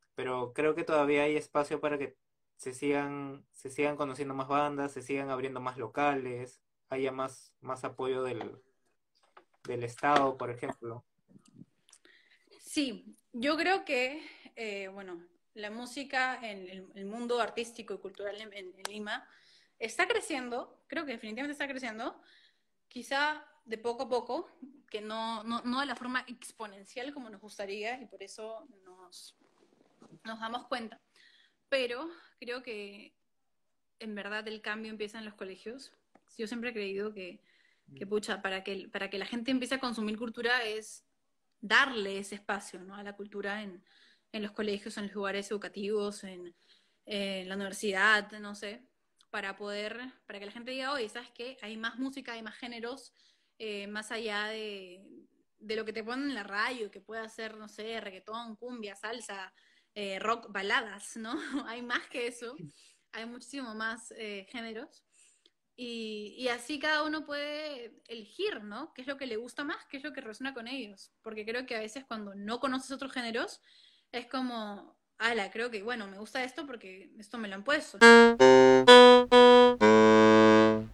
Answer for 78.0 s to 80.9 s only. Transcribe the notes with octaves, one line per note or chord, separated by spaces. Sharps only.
A#3
C3
B3
B3
A2